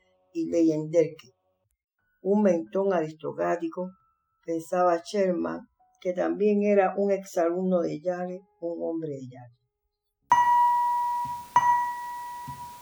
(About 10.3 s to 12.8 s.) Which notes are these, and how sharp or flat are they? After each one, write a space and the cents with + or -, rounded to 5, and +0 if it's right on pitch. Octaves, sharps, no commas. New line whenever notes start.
B5 -40
B5 -35